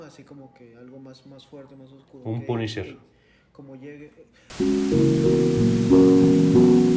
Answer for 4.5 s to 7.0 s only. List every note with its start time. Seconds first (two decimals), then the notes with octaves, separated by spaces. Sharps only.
4.60 G#3 C#4 F#4
4.92 C#3 E3 A#3 E4 A#4
5.24 E3 B3 F#4 A#4
5.57 A#2 F#3 A#3
5.89 F#3 C#4 F#4 A#4
6.22 E3 G#3 B3
6.53 F#3 B3 F#4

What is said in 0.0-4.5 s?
Así como que algo más, más fuerte, más oscuro. Un Punisher. como llegue.